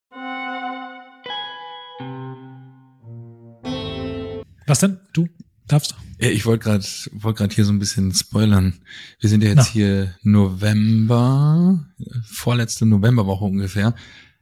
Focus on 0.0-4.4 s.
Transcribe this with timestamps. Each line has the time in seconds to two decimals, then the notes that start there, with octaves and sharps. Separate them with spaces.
0.15 C4 F#5
1.26 B4 G#5
2.00 C3
3.01 A#2
3.65 G1 D#2 A3 C4